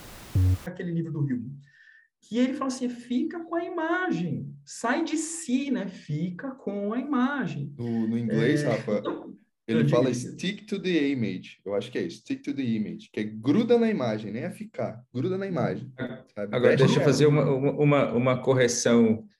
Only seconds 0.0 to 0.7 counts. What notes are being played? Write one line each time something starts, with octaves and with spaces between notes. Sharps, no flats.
F#2